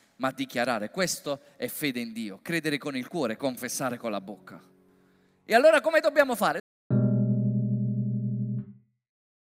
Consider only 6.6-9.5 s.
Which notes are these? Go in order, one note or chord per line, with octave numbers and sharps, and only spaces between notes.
B2 G3 G#3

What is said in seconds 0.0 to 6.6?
ma dichiarare. Questo è fede in Dio, credere con il cuore, confessare con la bocca. E allora come dobbiamo fare?